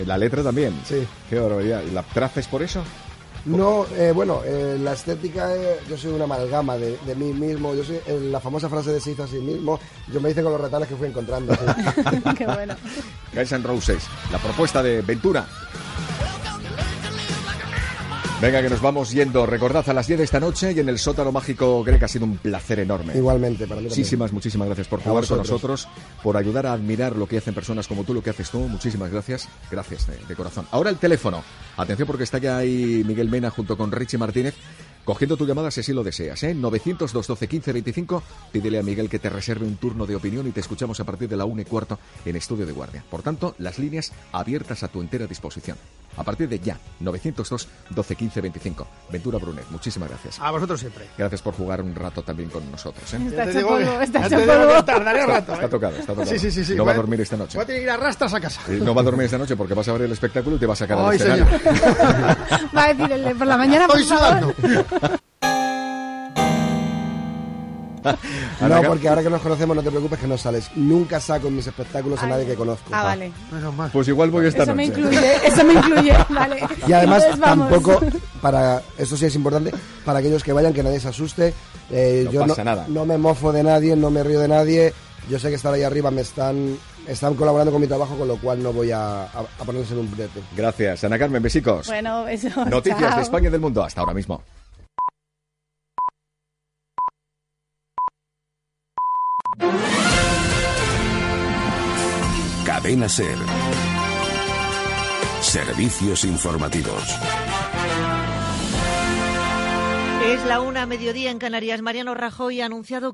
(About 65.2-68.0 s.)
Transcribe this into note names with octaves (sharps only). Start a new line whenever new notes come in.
C4 G#4 D5 G#5
D#2 G#2 E3 D#4 G4 C6